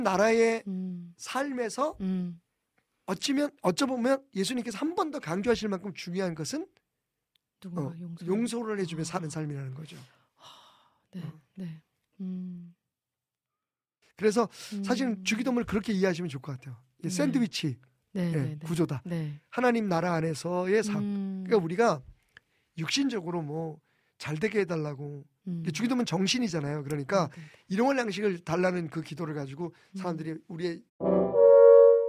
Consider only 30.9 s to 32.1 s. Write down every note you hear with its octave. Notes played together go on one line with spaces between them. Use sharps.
E2 C3 E3 F#3 D5
A#4 C#5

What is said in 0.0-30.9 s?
나라의 음. 삶에서 음. 어찌면 어쩌보면 예수님께서 한번더 강조하실 만큼 중요한 것은 어, 용서. 용서를 해주며 사는 삶이라는 거죠. 네. 네. 음. 그래서 음. 사실은 주기도문을 그렇게 이해하시면 좋을 것 같아요. 네. 샌드위치 네, 예, 네, 네. 구조다. 네. 하나님 나라 안에서의 삶. 음. 그러니까 우리가 육신적으로 뭐잘 되게 해달라고 음. 주기도문 정신이잖아요. 그러니까 네, 네. 일용할 양식을 달라는 그 기도를 가지고 음. 사람들이 우리의